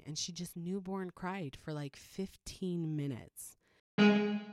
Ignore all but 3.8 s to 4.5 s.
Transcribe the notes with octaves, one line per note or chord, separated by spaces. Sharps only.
G#3